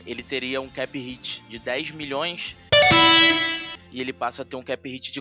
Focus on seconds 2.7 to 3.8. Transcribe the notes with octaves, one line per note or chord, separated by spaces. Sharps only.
D5
F#5
E4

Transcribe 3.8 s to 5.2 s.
e ele passa a ter um cap hit de